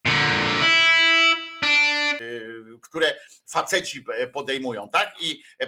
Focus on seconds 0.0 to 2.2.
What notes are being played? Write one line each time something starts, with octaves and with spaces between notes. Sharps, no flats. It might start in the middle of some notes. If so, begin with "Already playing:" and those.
A#2 D3
E4
D4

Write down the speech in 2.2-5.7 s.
które faceci podejmują, tak, i